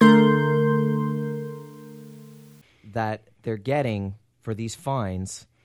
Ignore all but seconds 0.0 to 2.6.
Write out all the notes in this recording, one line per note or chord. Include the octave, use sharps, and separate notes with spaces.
D3 A3 A#4 C6 G6